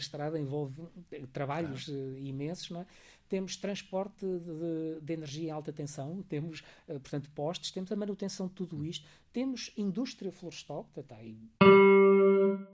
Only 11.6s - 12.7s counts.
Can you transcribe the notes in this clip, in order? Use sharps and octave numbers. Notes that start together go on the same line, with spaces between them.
G3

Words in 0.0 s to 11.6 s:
estrada envolve trabalhos claro. imensos, não é? Temos transporte de, de, energia em alta tensão, temos, portanto, postes, temos a manutenção de tudo isto, temos indústria florestal, que está aí